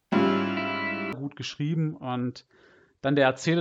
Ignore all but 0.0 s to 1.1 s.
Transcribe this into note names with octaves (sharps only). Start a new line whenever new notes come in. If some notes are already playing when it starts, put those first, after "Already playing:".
G#2 G3 C#4 E4 F4
E4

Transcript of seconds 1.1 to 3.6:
gut geschrieben und dann der Erzähler,